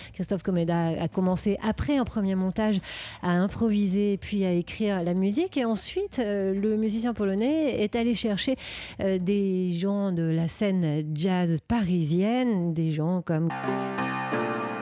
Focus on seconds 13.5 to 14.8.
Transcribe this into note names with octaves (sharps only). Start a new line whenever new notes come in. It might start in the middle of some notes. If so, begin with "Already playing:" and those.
Already playing: C2
C3 G3
C2
A#2 A3 D4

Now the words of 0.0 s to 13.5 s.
Christophe Komeda a commencé après un premier montage à improviser puis à écrire la musique. Et ensuite, le musicien polonais est allé chercher euh, des gens de la scène jazz parisienne, des gens comme